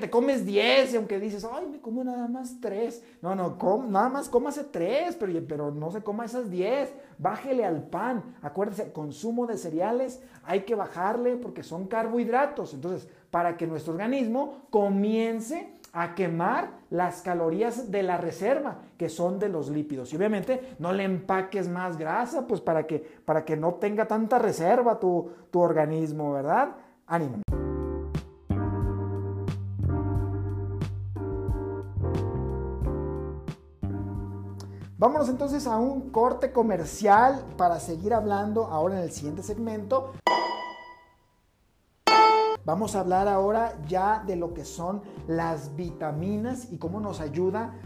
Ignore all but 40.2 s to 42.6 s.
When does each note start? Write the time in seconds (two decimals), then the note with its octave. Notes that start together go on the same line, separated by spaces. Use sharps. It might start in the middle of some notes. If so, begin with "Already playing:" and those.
40.27 B5
42.07 A4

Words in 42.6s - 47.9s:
Vamos a hablar ahora ya de lo que son las vitaminas y cómo nos ayuda